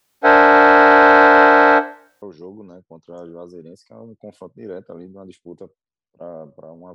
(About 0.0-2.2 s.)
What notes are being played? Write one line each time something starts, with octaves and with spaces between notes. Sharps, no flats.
D4 A#4 C5 E5 F#5 G#5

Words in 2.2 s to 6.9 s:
o jogo, né? Contra a Juazeirense, que é um confronto direto ali, uma disputa para uma